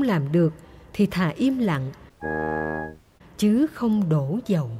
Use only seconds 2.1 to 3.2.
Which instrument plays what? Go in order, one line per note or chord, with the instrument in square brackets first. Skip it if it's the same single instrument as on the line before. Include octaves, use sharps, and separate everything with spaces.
[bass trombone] D#2 [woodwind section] D#3 G#5